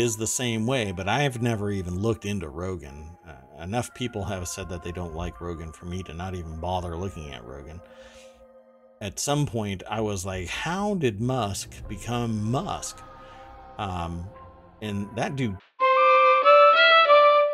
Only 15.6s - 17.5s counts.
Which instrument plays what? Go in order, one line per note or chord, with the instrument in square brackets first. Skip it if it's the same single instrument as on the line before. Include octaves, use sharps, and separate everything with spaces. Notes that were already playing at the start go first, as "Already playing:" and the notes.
[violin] C5 [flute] C6
[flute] D6
[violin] D5 [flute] E6
[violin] E5 [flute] F6
[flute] E6
[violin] D5 [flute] D6